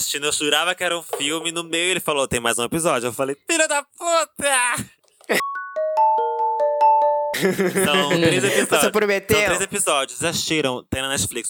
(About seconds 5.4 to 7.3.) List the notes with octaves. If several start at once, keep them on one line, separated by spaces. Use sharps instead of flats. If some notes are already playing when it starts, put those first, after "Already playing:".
Already playing: C#6
F#6
D#5
A5
A#4
A5
D5
A5
D5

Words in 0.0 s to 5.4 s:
assistindo, eu jurava que era um filme, no meio ele falou, tem mais um episódio. Eu falei, filha da puta!